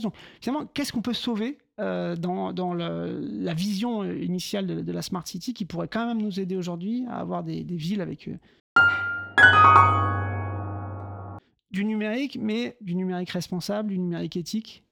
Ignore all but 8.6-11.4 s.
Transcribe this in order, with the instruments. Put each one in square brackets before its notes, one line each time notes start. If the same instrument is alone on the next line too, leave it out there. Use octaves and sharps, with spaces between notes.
[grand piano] F6
G#6
F#6
D#6
C#6
C#6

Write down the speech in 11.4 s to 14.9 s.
du numérique, mais du numérique responsable, du numérique éthique?